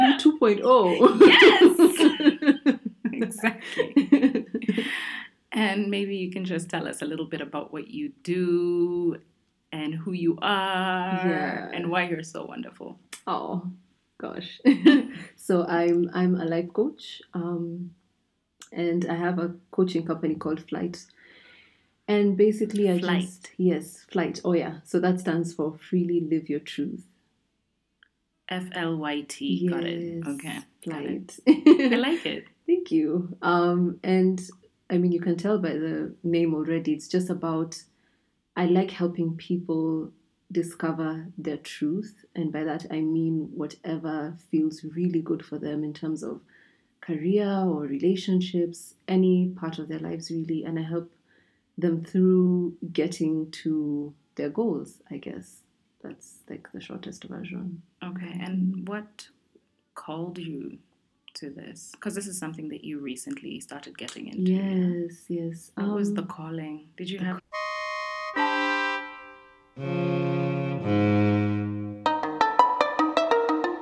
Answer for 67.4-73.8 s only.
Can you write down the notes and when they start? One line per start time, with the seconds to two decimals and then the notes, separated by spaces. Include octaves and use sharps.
67.53 D#5 C6 C#6
68.36 D4 G4 C5 A5 B5 E6
69.79 C#3 F3
70.82 G#2
72.06 D#4
72.23 D#3
72.41 A4
72.59 B5
72.81 D5
72.99 D#4
73.17 E5
73.31 A#4
73.49 D#4
73.64 F4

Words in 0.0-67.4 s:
Yeah. 2.0. yes. exactly and maybe you can just tell us a little bit about what you do and who you are Yeah. and why you're so wonderful Oh gosh. so I'm I'm a life coach. Um and I have a coaching company called FLYT. And basically I FLYT. just yes, FLYT. Oh yeah. So that stands for Freely Live Your Truth. f-l-y-t got it Yes, okay got it. FLYT. i like it Thank you. Um, and I mean, you can tell by the name already, it's just about I like helping people discover their truth. And by that, I mean whatever feels really good for them in terms of career or relationships, any part of their lives, really. And I help them through getting to their goals, I guess. That's like the shortest version. Okay. And what called you to this? Because this is something that you recently started getting into. Yes, yes. What was the Um, calling? Did you have